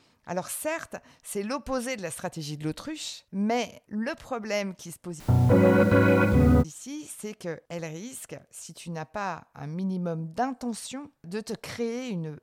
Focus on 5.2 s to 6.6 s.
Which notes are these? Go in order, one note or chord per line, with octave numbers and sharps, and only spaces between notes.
F#2 B2
G#2 F#3 C#4 B4
G#2 F#3 C#4 B4
D#2 C#3 B3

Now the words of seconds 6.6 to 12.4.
ici, c'est qu'elle risque, si tu n'as pas un minimum d'intention, de te créer une